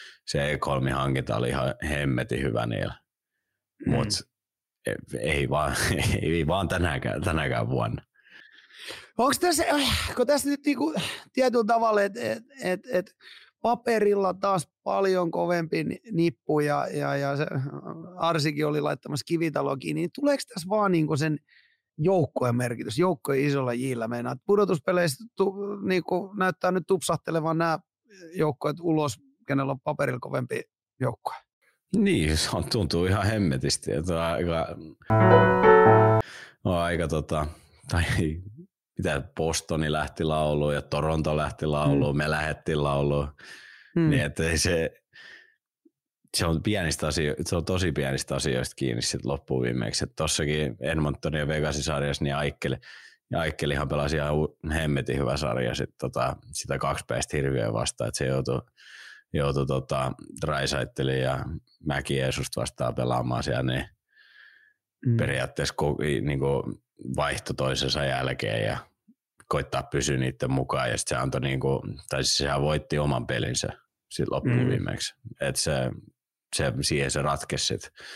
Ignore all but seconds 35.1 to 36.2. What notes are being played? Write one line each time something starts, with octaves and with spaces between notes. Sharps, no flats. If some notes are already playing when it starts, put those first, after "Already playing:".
Already playing: A2
F#3
B4
F#3
F#3 A4
A2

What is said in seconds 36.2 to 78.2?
on aika tota, tai mitä Bostoni lähti lauluun ja Toronto lähti lauluun, mm. me lähettiin lauluun. Mm. Niin että se, se on, pienistä asio- se on tosi pienistä asioista kiinni sitten loppuun viimeksi. Tossakin Edmonton ja Vegasin sarjassa, niin Aikkeli, ja Aikkelihan pelasi ihan hemmetin hyvä sarja sit, tota, sitä kaksi päästä hirviöä vastaan, että se joutui, joutui tota, Raisaitteli ja Mäki Jeesusta vastaan pelaamaan siellä, niin mm. periaatteessa niin kuin vaihto toisensa jälkeen ja koittaa pysyä niiden mukaan ja sitten se antoi niinku, tai siis sehän voitti oman pelinsä sitten loppuun mm. viimeksi. Et se, se, siihen se ratkesi sitten